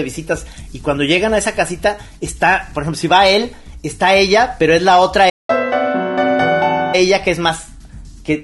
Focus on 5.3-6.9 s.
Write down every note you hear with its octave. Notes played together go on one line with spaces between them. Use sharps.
B3 C5 E5
D5 F#5
F#3
D5 F#5
E2 D5 F#5
F#5 A5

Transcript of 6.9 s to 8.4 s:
ella que es más, que,